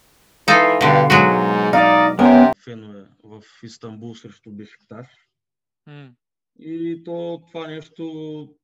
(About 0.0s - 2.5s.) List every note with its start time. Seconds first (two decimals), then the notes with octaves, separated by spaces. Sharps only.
0.48 E3 D#4 F4 A4
0.81 G2 B2 D3
1.10 G#2 F#3 G#3 F#4
1.73 D#4 D5 F5
2.19 C3 B3 C#4 A#4 C5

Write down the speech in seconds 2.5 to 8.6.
фенове в Истанбул срещу Бешикташ. м. И то това нещо